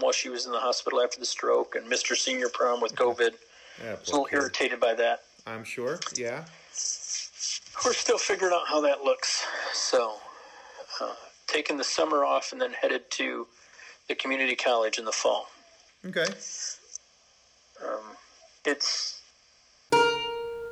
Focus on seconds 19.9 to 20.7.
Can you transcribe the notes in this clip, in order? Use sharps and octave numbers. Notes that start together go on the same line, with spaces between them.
A#4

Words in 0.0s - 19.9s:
while she was in the hospital after the stroke, and missed her senior prom with COVID. Yeah. Was a little irritated by that. I'm sure. Yeah. We're still figuring out how that looks. So, uh, taking the summer off and then headed to the community college in the fall. Okay. Um, it's